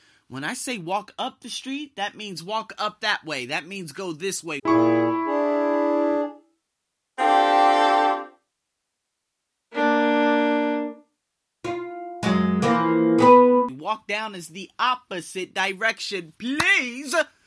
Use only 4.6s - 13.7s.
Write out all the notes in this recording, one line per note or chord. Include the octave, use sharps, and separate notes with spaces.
A#2 E4 G#4 C#6
D4 G#4
C4 D4 F4 G4 A4
A#3 D4
F4
F#2 F#3 G#3
E3 F3 A#3
B3 G#4 B4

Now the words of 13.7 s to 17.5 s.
Walk down is the opposite direction. Please